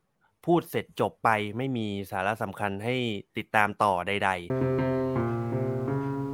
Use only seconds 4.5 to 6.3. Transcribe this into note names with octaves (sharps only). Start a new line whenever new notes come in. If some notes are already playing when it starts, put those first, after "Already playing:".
Already playing: C3
C3
C3
A#2
C3
C#3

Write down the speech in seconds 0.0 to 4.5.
พูดเสร็จจบไปไม่มีสาระสำคัญให้ติดตามต่อใด